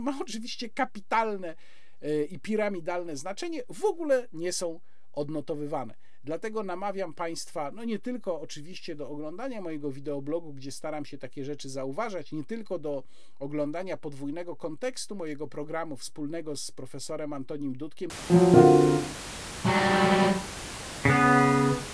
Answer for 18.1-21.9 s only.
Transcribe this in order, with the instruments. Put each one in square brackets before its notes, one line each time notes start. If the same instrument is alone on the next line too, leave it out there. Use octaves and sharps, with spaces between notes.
[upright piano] F3 F#3
D3 C4 F4 F#4 A#4
[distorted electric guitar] F#3 G3
[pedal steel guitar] C#3 B3